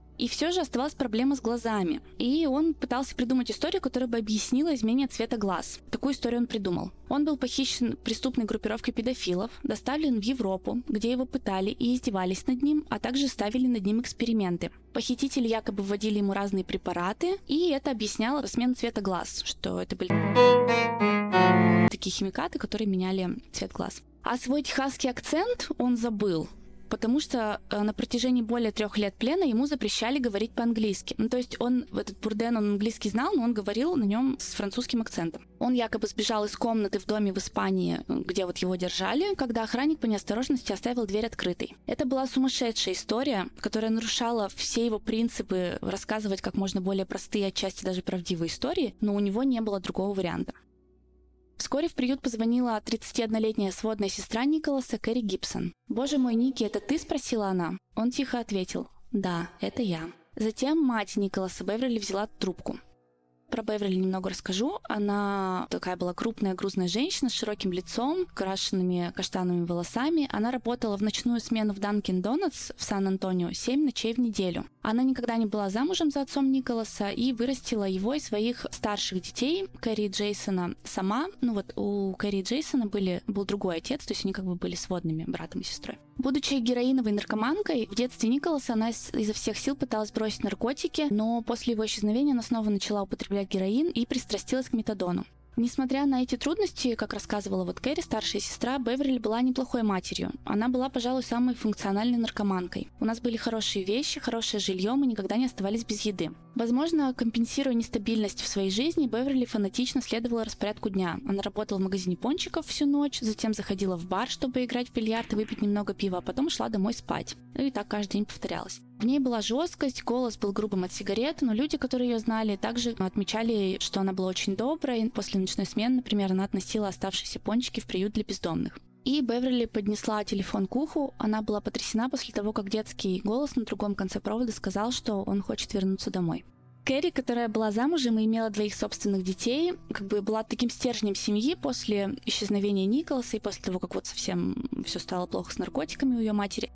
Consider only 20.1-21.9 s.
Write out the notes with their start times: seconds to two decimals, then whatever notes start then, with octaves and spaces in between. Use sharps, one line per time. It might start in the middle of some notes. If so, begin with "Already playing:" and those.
Already playing: A2 E3 G#3
20.35 B3 B4
20.67 A#3 A#4
21.00 G#3 G#4
21.32 A2 F3 F#3 A3 F#4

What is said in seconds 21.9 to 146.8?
такие химикаты, которые меняли цвет глаз. А свой техасский акцент он забыл потому что э, на протяжении более трех лет плена ему запрещали говорить по-английски. Ну, то есть он, этот Бурден, он английский знал, но он говорил на нем с французским акцентом. Он якобы сбежал из комнаты в доме в Испании, где вот его держали, когда охранник по неосторожности оставил дверь открытой. Это была сумасшедшая история, которая нарушала все его принципы рассказывать как можно более простые, отчасти даже правдивые истории, но у него не было другого варианта. Вскоре в приют позвонила 31-летняя сводная сестра Николаса Кэрри Гибсон. «Боже мой, Ники, это ты?»– спросила она. Он тихо ответил «Да, это я». Затем мать Николаса Беверли взяла трубку. Про Беверли немного расскажу. Она такая была крупная, грузная женщина с широким лицом, крашенными каштановыми волосами. Она работала в ночную смену в Данкин Донатс в Сан-Антонио 7 ночей в неделю. Она никогда не была замужем за отцом Николаса и вырастила его и своих старших детей, Кэрри Джейсона, сама. Ну вот у Кэрри Джейсона были, был другой отец, то есть они как бы были сводными братом и сестрой. Будучи героиновой наркоманкой, в детстве Николаса она изо всех сил пыталась бросить наркотики, но после его исчезновения она снова начала употреблять героин и пристрастилась к метадону. Несмотря на эти трудности, как рассказывала вот Кэрри, старшая сестра, Беверли была неплохой матерью. Она была, пожалуй, самой функциональной наркоманкой. У нас были хорошие вещи, хорошее жилье, мы никогда не оставались без еды. Возможно, компенсируя нестабильность в своей жизни, Беверли фанатично следовала распорядку дня. Она работала в магазине пончиков всю ночь, затем заходила в бар, чтобы играть в бильярд и выпить немного пива, а потом шла домой спать. И так каждый день повторялось. В ней была жесткость, голос был грубым от сигарет, но люди, которые ее знали, также отмечали, что она была очень доброй. После ночной смены, например, она относила оставшиеся пончики в приют для бездомных. И Беверли поднесла телефон к уху. Она была потрясена после того, как детский голос на другом конце провода сказал, что он хочет вернуться домой. Кэрри, которая была замужем и имела двоих собственных детей, как бы была таким стержнем семьи после исчезновения Николаса и после того, как вот совсем все стало плохо с наркотиками у ее матери.